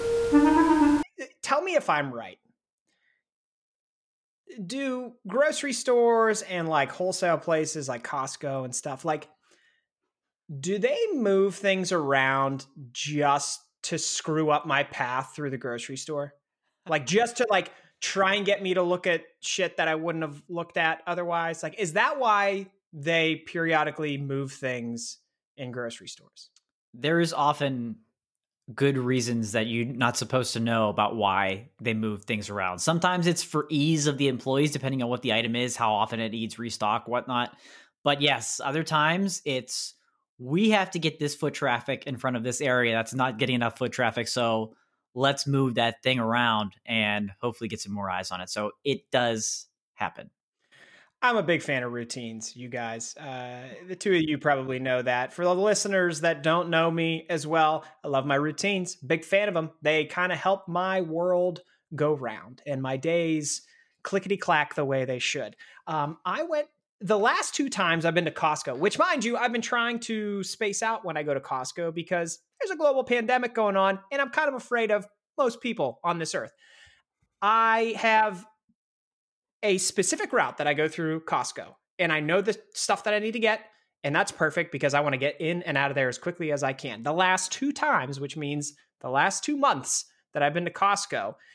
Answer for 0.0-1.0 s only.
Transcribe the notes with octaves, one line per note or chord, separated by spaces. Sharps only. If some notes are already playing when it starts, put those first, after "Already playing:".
Already playing: A#4
D4
D#4
E4
D#4
D4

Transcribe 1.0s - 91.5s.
tell me if I'm right. Do grocery stores and like wholesale places like Costco and stuff like do they move things around just to screw up my path through the grocery store? Like just to like try and get me to look at shit that I wouldn't have looked at otherwise? Like is that why they periodically move things in grocery stores? There is often good reasons that you're not supposed to know about why they move things around. Sometimes it's for ease of the employees, depending on what the item is, how often it needs restock, whatnot. But yes, other times it's we have to get this foot traffic in front of this area that's not getting enough foot traffic. So let's move that thing around and hopefully get some more eyes on it. So it does happen. I'm a big fan of routines, you guys. Uh, the two of you probably know that. For the listeners that don't know me as well, I love my routines. Big fan of them. They kind of help my world go round and my days clickety clack the way they should. Um, I went the last two times I've been to Costco, which, mind you, I've been trying to space out when I go to Costco because there's a global pandemic going on and I'm kind of afraid of most people on this earth. I have a specific route that I go through Costco and I know the stuff that I need to get. And that's perfect because I want to get in and out of there as quickly as I can. The last two times, which means the last two months that I've been to Costco,